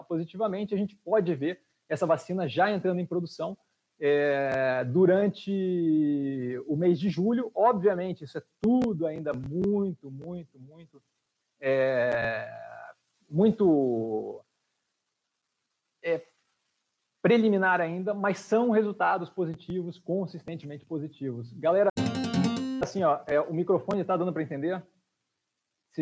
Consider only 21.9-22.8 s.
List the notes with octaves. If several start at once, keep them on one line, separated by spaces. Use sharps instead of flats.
A#2 G#3 C4
A#3
C4
A#3
F#2 C#3 F#3 C4
A#3
C4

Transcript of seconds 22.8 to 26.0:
assim, ó, é, o microfone está dando para entender? Se